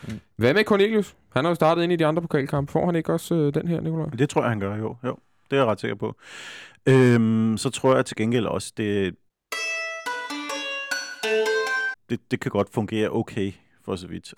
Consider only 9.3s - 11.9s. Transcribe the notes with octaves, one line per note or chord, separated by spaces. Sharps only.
E5
B4
D4
C#5
F#6
A3
C5
G5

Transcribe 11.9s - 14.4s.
det, det kan godt fungere okay for så vidt.